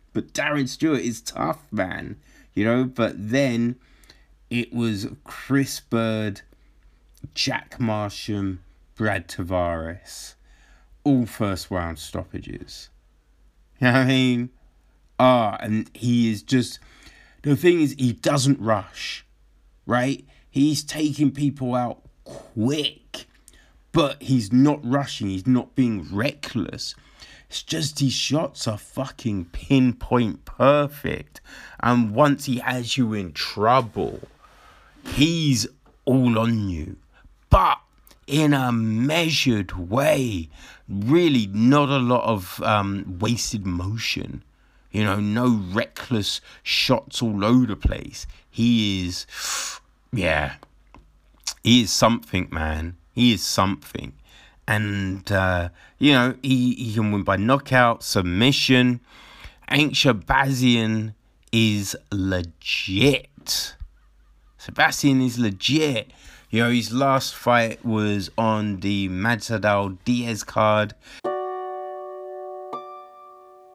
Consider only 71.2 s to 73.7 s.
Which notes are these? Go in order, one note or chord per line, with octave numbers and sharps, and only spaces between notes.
F#4 D5
D6